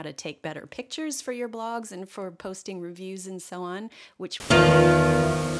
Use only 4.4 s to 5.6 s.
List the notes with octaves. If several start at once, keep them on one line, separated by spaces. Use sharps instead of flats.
E2 D#3 F3 F4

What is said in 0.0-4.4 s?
to take better pictures for your blogs and for posting reviews and so on, which